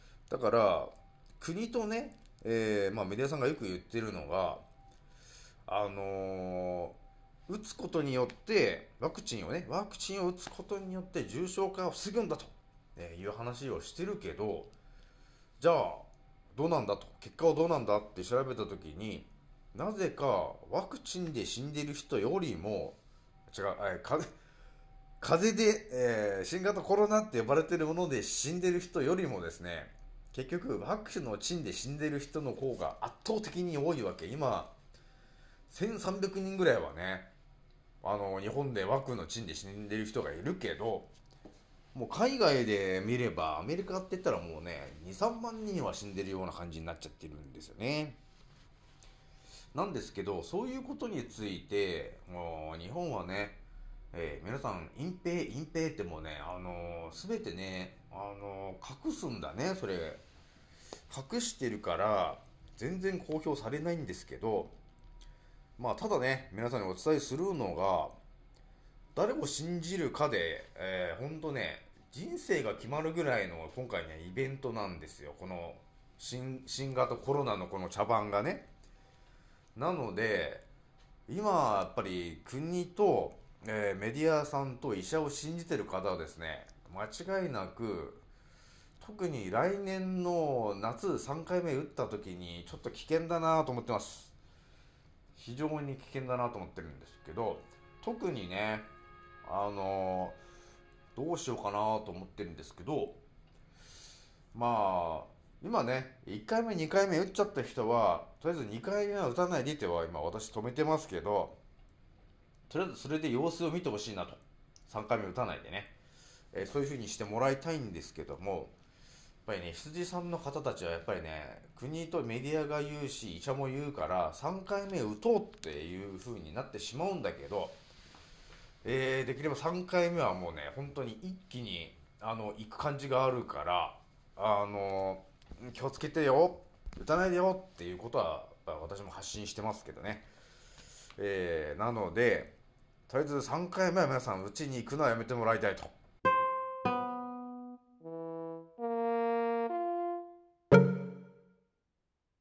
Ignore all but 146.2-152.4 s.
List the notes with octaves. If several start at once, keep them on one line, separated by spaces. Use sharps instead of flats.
C5
B3
E3
A#3
F4
C#3 F#3 A4 A#4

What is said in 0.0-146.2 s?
だから、国とね、えーまあメディアさんがよく言ってるのが、あのー打つことによって、ワクチンをね、ワクチンを打つことによって重症化を防ぐんだと、えーいう話をしてるけど、じゃあ、どうなんだと、結果はどうなんだって調べたときに、なぜかワクチンで死んでる人よりも、違う、え風、風邪で、えー新型コロナって呼ばれてるもので死んでる人よりもですね、結局ワクチンのチンで死んでる人の方が圧倒的に多いわけ。今、1300人ぐらいはね、あの、日本でワクのチンで死んでる人がいるけど、もう海外で見れば、アメリカって言ったらもうね、2、3万人は死んでるような感じになっちゃってるんですよね。なんですけど、そういうことについて、もう日本はね、えー皆さん、隠蔽、隠蔽ってもうね、あのすべてね、あの隠すんだね、それ。隠してるから、全然公表されないんですけど、まあ、ただね、皆さんにお伝えするのが、誰を信じるかで、えー、ほんとね、人生が決まるぐらいの今回ね、イベントなんですよ。この新新型コロナのこの茶番がね。なので、今、やっぱり国と、えーメディアさんと医者を信じてる方はですね、間違いなく、特に来年の夏3回目打った時にちょっと危険だなと思ってます。非常に危険だなと思ってるんですけど、特にね、あのどうしようかなと思ってるんですけど、まあ、今ね、1回目、2回目打っちゃった人は、とりあえず2回目は打たないでっては今私止めてますけど、とりあえずそれで様子を見てほしいなと。3回目打たないでね。えーそういう風にしてもらいたいんですけども、やっ ぱりね、羊さんの方たちはやっぱりね、国とメディアが言うし、医者も言うから、3回目打とうっていう風になってしまうんだけど、えーできれば3回目はもうね、本当に一気に、あの、行く感じがあるから、あの、気をつけてよ、打たないでよっていうことは、私も発信してますけどね。えーなので、とりあえず3回目は皆さん、うちに行くのはやめてもらいたいと。